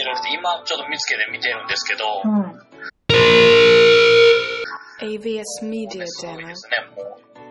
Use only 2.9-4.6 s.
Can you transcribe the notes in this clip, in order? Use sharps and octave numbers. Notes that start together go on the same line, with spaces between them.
A#4 C5